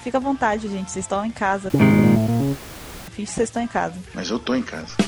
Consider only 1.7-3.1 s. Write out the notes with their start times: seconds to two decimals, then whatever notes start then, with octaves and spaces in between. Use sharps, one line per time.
1.74 C#3
1.80 G#2 C3 D#3 G#3
1.92 A#2
1.98 B2
2.03 A#2
2.16 A2
2.28 A#2
2.40 C#3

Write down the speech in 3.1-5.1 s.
Finge que vocês estão em casa. Mas eu tô em casa.